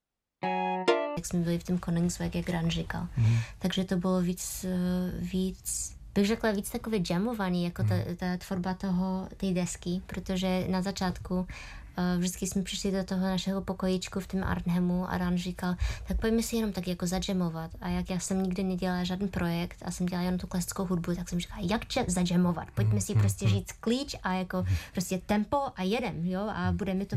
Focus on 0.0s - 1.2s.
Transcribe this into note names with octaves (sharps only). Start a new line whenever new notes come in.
F#3 G#5
D4 F4 A#4 E5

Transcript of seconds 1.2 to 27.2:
jak jsme byli v tom Koningsweg, jak Ran říkal. Mm-hmm. Takže to bylo víc, eh, víc bych řekla víc takové jamovaný, jako ta, mhm. ta tvorba toho, té desky, protože na začátku vždycky jsme přišli do toho našeho pokojičku v tom Arnhemu a Ran říkal, tak pojďme si jenom tak jako zadžemovat. A jak já jsem nikdy nedělala žádný projekt a jsem dělala jenom tu klasickou hudbu, tak jsem říkala, jak zadžemovat? Pojďme si prostě říct klíč a jako prostě tempo a jedem, jo, a budeme to